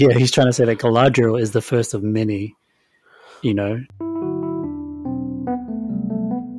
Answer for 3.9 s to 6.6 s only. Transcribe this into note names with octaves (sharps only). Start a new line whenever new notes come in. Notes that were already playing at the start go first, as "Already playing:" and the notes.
Already playing: G2
E4
E4
D3 F#3 F#4
E4
E2 D4
B2 F#3 C4
D2 B3
A3
C3 F#3 G3
A3
C2 B3